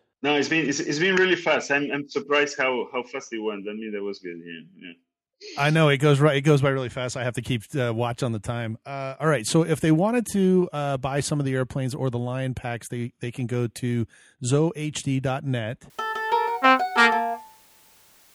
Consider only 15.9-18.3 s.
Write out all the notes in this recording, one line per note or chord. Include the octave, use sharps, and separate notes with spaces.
A4
A4
A#4
F#5
C4 F#5
F#5
A#3 A4
A#3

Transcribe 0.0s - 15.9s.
No, it's been it's, it's been really fast. I'm I'm surprised how how fast it went. I mean, that was good. Yeah, yeah. I know it goes right. It goes by really fast. I have to keep uh, watch on the time. Uh, all right. So if they wanted to uh, buy some of the airplanes or the Lion packs, they they can go to zohd.net.